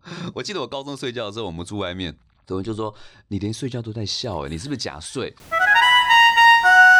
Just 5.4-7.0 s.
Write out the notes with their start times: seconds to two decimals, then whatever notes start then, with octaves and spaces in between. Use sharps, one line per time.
5.52 E5
5.60 F#5
5.67 G#5
5.75 A#5
5.82 B5
6.09 A#5
6.37 A#5
6.64 F#5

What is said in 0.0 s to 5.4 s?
我记得我高中睡觉的时候，我们住外面。有人就说你连睡觉都在笑哎，你是不是假睡？